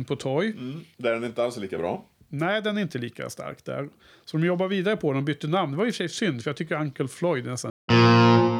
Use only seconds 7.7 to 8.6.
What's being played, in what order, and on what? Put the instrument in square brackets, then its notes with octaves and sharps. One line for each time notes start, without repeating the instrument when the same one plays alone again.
[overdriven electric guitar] A#2 [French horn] F3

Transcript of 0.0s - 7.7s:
på Toy. Mm. Där är den inte alls lika bra. Nej, den är inte lika stark där. Så de jobbar vidare på den och bytte namn. Det var i och för sig synd, för jag tycker Uncle Floyd är nästan